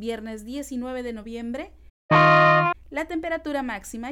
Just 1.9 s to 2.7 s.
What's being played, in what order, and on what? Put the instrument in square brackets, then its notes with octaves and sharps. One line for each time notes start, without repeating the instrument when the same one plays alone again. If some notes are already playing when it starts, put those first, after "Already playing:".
[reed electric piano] D#3 C#6 [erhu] F4 [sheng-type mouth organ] D#5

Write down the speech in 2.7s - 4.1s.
la temperatura máxima